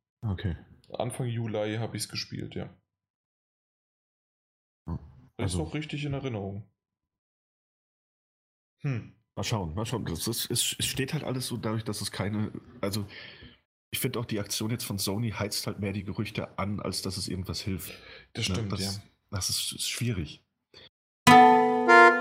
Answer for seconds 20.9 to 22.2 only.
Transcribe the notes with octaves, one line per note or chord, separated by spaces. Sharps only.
B3 A4
F4 A#4 F5